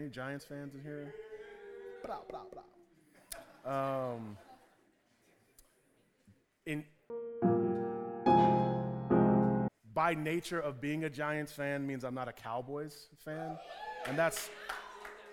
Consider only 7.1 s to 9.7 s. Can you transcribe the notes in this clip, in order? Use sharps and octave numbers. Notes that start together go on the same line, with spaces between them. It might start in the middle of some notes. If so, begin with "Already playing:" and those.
Already playing: A#3
A#2 G3 A#3
C2 C3 F3 G#3 C4 G#5
C2 C3 F3 G#3 C4